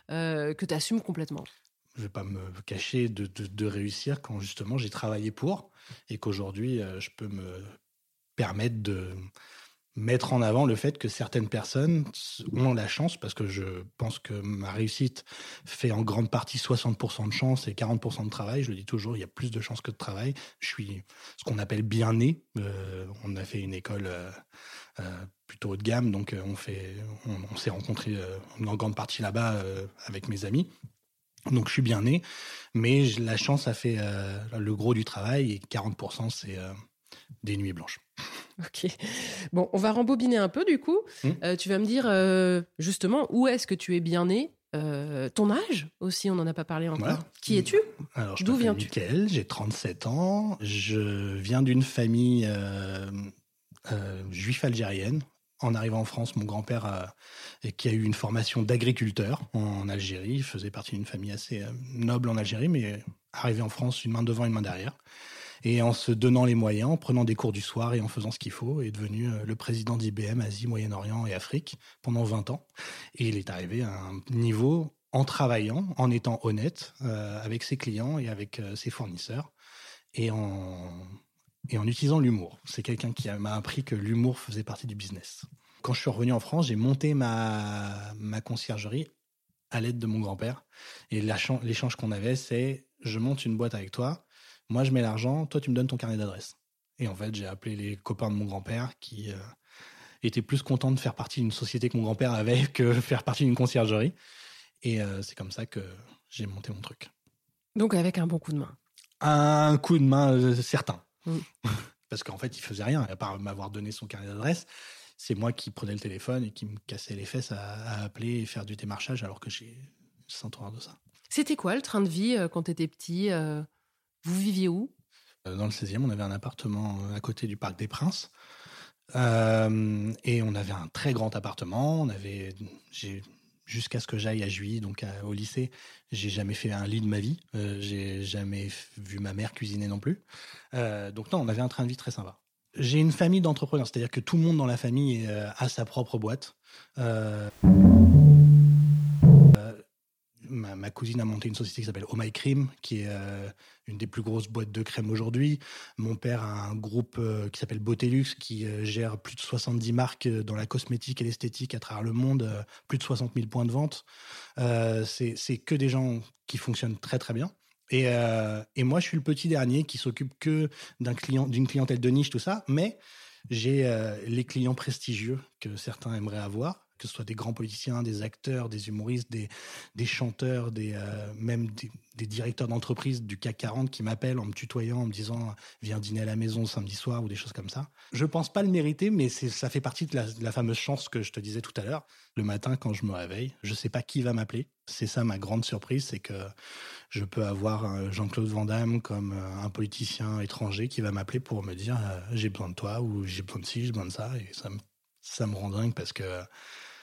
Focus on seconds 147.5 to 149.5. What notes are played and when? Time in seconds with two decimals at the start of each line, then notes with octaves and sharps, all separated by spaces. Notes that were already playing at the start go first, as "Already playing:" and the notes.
147.64 G2 F#3
147.83 F2 A3 A#3 C4
148.14 D3
149.22 G#1 C#3 E3 F#3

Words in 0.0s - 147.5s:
euh, que tu assumes complètement. je vais pas me cacher de, de, de réussir quand justement j'ai travaillé pour et qu'aujourd'hui euh, je peux me permettre de mettre en avant le fait que certaines personnes ont la chance parce que je pense que ma réussite fait en grande partie 60% de chance et 40% de travail. Je le dis toujours, il y a plus de chance que de travail. Je suis ce qu'on appelle bien né. Euh, on a fait une école euh, euh, plutôt haut de gamme, donc euh, on fait, on, on s'est rencontrés euh, en grande partie là-bas euh, avec mes amis. Donc je suis bien né, mais la chance a fait le gros du travail et 40% c'est des nuits blanches. Ok. Bon, on va rembobiner un peu du coup. Mhm. Euh, tu vas me dire euh, justement où est-ce que tu es bien né? Euh, ton âge aussi, on n'en a pas parlé encore. Voilà. Qui es-tu? Alors, je D'où viens-tu? J'ai 37 ans. Je viens d'une famille juif algérienne. En arrivant en France, mon grand-père, qui a eu une formation d'agriculteur en Algérie, il faisait partie d'une famille assez noble en Algérie, mais arrivé en France, une main devant, une main derrière. Et en se donnant les moyens, en prenant des cours du soir et en faisant ce qu'il faut, est devenu euh, le président d'IBM Asie, Moyen-Orient et Afrique pendant 20 ans. Et il est arrivé à un niveau en travaillant, en étant honnête euh, avec ses clients et avec euh, ses fournisseurs, et en, utilisant l'humour. C'est quelqu'un qui m'a appris que l'humour faisait partie du business. Quand je suis revenu en France, j'ai monté ma, conciergerie à l'aide de mon grand-père. Et l'échange qu'on avait, c'est je monte une boîte avec toi, moi je mets l'argent, toi tu me donnes ton carnet d'adresse. Et en fait, j'ai appelé les copains de mon grand-père qui euh, étaient plus contents de faire partie d'une société que mon grand-père avait que faire partie d'une conciergerie. Et euh, c'est comme ça que j'ai monté mon truc. Donc avec un bon coup de main. Un coup de main euh, certain. Parce qu'en fait, il faisait rien, à part m'avoir donné son carnet d'adresse. C'est moi qui prenais le téléphone et qui me cassait les fesses à, à appeler et faire du démarchage alors que j'ai 100 horreur de ça. C'était quoi le train de vie euh, quand t'étais petit Vous viviez où? Euh, Dans le 16e, on avait un appartement euh, à côté du Parc des Princes. Euh, et on avait un très grand appartement. On avait, jusqu'à ce que j'aille à Juilly, donc au lycée, j'ai jamais fait un lit de ma vie. J'ai jamais vu ma mère cuisiner non plus. Donc non, on avait un train de vie très sympa. J'ai une famille d'entrepreneurs, c'est-à-dire que tout le monde dans la famille a sa propre boîte.